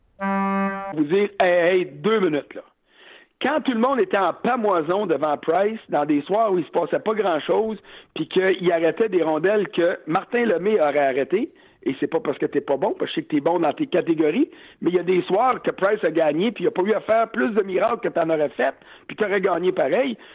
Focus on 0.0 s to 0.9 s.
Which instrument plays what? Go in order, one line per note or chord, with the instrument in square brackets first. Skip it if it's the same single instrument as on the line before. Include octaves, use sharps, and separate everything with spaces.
[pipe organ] G3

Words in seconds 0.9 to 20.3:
vous dire Hey, hey, deux minutes, là quand tout le monde était en pamoison devant Price, dans des soirs où il se passait pas grand-chose, puis qu'il arrêtait des rondelles que Martin Lemay aurait arrêté, et c'est pas parce que t'es pas bon, parce que je sais que t'es bon dans tes catégories, mais il y a des soirs que Price a gagné, puis il a pas eu à faire plus de miracles que t'en aurais fait, puis t'aurais gagné pareil.